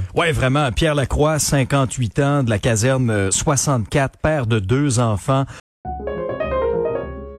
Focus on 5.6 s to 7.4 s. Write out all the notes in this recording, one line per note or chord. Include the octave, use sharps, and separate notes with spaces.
C#2 F#5
G#3
C#5
F3 C5
C3 C#5
C#2 D#5
C5
G#3 A#4
F3 A#4
C3 D#5
C#5
C#2
G#3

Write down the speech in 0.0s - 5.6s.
Ouais, vraiment Pierre Lacroix, 58 ans de la caserne 64, euh, père de deux enfants,